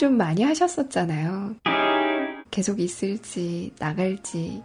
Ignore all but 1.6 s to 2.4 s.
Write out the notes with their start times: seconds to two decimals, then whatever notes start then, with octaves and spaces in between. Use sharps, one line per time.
1.66 C#4 D#4 E4 G4 G#4